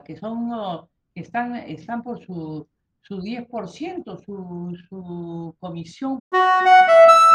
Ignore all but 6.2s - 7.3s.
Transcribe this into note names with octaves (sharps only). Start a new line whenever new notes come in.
F#4
F#5
E5
E6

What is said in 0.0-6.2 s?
que son que están, están por su, su 10%, su, su comisión,